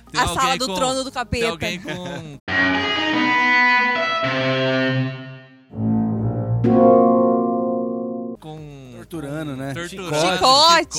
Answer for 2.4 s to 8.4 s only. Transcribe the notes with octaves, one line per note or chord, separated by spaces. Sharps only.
F#2
G#4
D#4
B3
E5
C3
A1
A#1
A#3 C4 F4 F#4